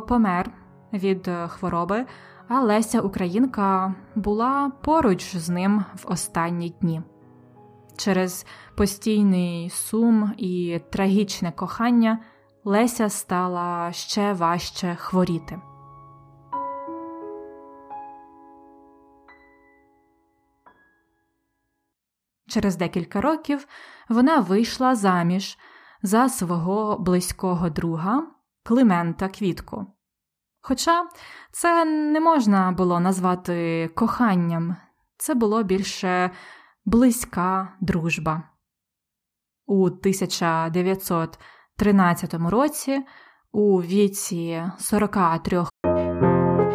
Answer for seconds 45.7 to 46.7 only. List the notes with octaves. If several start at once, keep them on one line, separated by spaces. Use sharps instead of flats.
F2 D#5
C3 F3
G#4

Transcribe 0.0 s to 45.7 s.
помер від хвороби, а Леся Українка була поруч з ним в останні дні. Через постійний сум і трагічне кохання Леся стала ще важче хворіти. Через декілька років вона вийшла заміж за свого близького друга Климента Квітку. Хоча це не можна було назвати коханням, це було більше близька дружба. У 1913 році, у віці 43